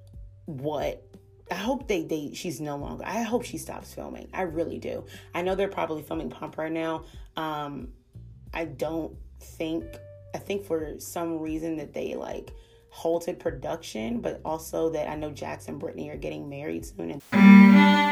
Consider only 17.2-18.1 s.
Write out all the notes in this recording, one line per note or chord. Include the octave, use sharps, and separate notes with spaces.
G3 A#3
D4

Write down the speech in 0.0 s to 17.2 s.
what I hope they they she's no longer. I hope she stops filming. I really do. I know they're probably filming Pump right now. Um, I don't think I think for some reason that they like halted production, but also that I know Jackson and Brittany are getting married soon, and